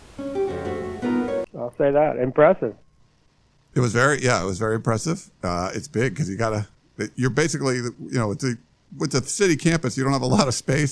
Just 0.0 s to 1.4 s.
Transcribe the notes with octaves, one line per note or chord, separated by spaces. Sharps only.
C#4
G4
F2 C#3 F#4
A3 F#4
B3 D#4 F4 A#4
C#5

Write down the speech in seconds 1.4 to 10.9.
I'll say that. Impressive. It was very, yeah, it was very impressive. Uh, it's big because you got to, you're basically, you know, it's a, it's a city campus. You don't have a lot of space.